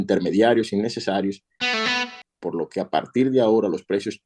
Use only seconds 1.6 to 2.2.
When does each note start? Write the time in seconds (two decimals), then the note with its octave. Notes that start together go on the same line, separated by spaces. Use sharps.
1.61 B3
1.74 A3
1.86 B3